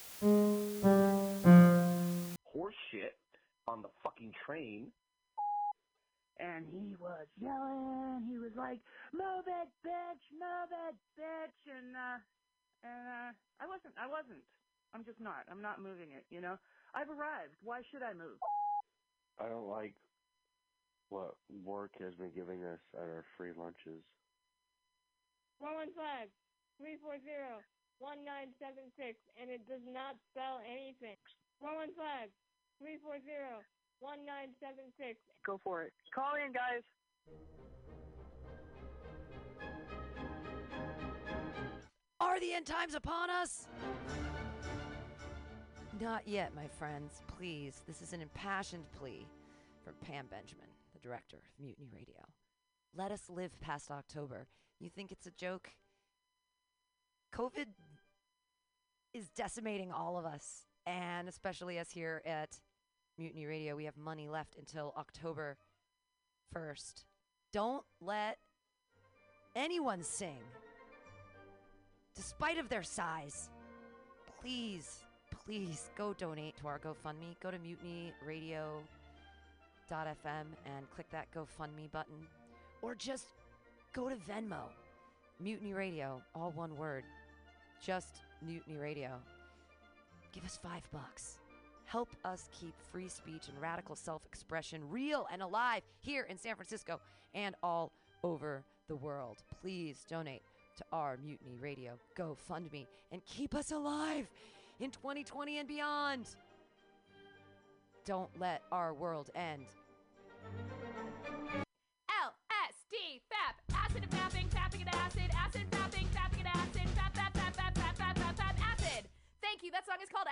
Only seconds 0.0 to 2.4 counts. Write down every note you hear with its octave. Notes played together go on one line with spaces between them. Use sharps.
G#3
G3
F3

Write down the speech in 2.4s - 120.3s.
horseshit on the fucking train. And he was yelling. He was like, "Move it, bitch! Move it, bitch!" And uh, and uh, I wasn't. I wasn't. I'm just not. I'm not moving it. You know. I've arrived. Why should I move? I don't like what work has been giving us at our free lunches. One one five three four zero one nine seven six, and it does not spell anything. One one five three four zero one nine seven six. Go for it. Call in, guys. Are the end times upon us? Not yet, my friends. Please, this is an impassioned plea from Pam Benjamin, the director of Mutiny Radio. Let us live past October. You think it's a joke? COVID is decimating all of us, and especially us here at Mutiny Radio. We have money left until October 1st. Don't let anyone sing, despite of their size. Please please go donate to our GoFundMe. Go to mutinyradio.fm and click that GoFundMe button. Or just go to Venmo. Mutiny Radio, all one word. Just Mutiny Radio. Give us five bucks. Help us keep free speech and radical self expression real and alive here in San Francisco and all over the world. Please donate to our Mutiny Radio GoFundMe and keep us alive in 2020 and beyond. Don't let our world end. LSD, FAP, acid and fapping, fapping and acid, acid, fapping, fapping and acid, fap, fap, fap, fap, fap, fap, fap, fap, acid. Thank you. That song is called